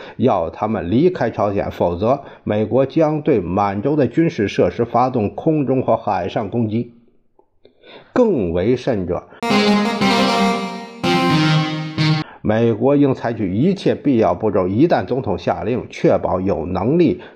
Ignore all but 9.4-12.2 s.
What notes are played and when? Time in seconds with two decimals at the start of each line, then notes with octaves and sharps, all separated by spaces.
9.43 A#3
9.51 G#3 C4
9.68 G#3
9.85 A#3
10.01 G3 C4
10.11 A#3
10.19 C4
10.28 A#3
11.04 F3 C4
11.30 D#3
11.98 D#3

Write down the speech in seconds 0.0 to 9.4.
要他们离开朝鲜，否则美国将对满洲的军事设施发动空中和海上攻击。更为甚者，